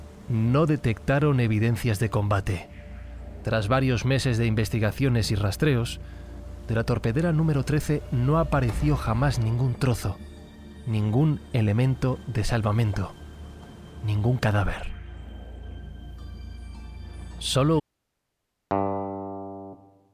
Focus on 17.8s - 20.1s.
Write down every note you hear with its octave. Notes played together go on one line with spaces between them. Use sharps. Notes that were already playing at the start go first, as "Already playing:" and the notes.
G2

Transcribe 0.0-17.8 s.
no detectaron evidencias de combate. Tras varios meses de investigaciones y rastreos, de la torpedera número 13 no apareció jamás ningún trozo, ningún elemento de salvamento, ningún cadáver. Solo